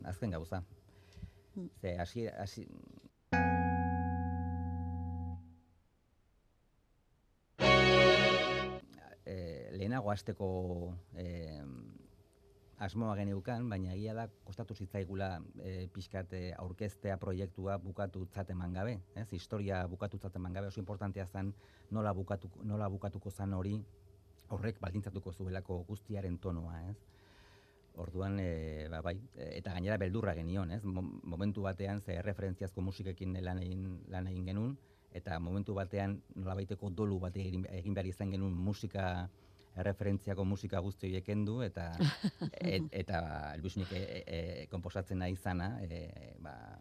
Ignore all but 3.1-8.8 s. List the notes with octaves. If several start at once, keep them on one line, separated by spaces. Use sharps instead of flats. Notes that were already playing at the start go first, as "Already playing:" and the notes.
F2 B3 F#5 G#5
C2 F#4 C#5 D#5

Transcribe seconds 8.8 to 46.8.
e, lehenago hasteko e, asmoa geneukan, baina egia da kostatu zitzaigula e, pixkat e, aurkeztea proiektua bukatu eman gabe. Ez? Historia bukatu eman gabe, oso importantea zen nola, bukatu, nola bukatuko zen hori horrek baldintzatuko zuelako guztiaren tonoa, ez? Orduan, e, ba, bai, e, eta gainera beldurra genion, ez? Mo- Momentu batean, ze referentziazko musikekin lan egin, lan egin genuen, eta momentu batean nolabaiteko dolu bat egin, egin behar izan genuen musika erreferentziako musika guzti horiek kendu eta et, eta Luisnik e, e, e, konposatzen nahi izana e, ba,